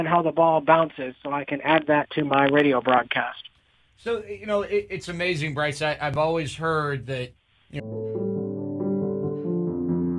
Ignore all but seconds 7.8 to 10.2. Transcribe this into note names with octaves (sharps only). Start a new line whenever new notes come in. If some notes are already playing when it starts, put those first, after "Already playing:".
Already playing: A2
A4
G3
D3
D4
G3
D3
D3
F3
F2
F2